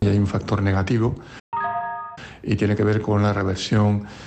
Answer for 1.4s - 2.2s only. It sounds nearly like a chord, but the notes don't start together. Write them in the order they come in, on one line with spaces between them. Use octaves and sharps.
A#5 D#6 G#6 F5